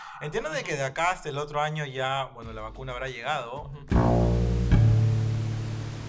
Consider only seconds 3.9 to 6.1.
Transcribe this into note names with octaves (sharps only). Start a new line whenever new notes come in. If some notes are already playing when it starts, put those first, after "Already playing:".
A#1 F#3
A2 D3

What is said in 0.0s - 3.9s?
Entiendo de que de acá hasta el otro año ya, bueno, la vacuna habrá llegado.